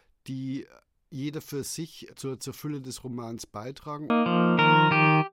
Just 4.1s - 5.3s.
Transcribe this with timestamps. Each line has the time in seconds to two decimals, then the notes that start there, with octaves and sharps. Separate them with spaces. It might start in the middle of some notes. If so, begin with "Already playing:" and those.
Already playing: A#3 D#4
4.26 F3
4.58 D#3 A#4
4.91 D#3 G4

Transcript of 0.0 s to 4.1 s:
die jeder für sich zur, zur Fülle des Romans beitragen.